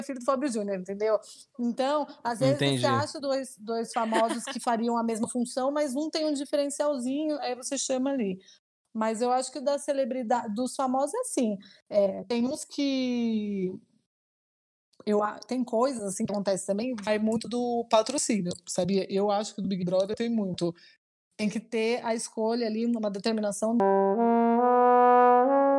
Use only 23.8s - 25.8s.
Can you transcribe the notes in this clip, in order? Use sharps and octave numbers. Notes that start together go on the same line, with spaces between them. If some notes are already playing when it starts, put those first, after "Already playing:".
Already playing: G3
A#3
B3
C#4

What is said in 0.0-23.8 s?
é filho do Fábio Júnior, entendeu? Então, às vezes Entendi. você acha dois, dois famosos que fariam a mesma função, mas um tem um diferencialzinho, aí você chama ali. Mas eu acho que da celebridade, dos famosos é assim. É, tem uns que eu tem coisas assim que acontece também, vai muito do patrocínio, sabia? Eu acho que do Big Brother tem muito tem que ter a escolha ali, uma determinação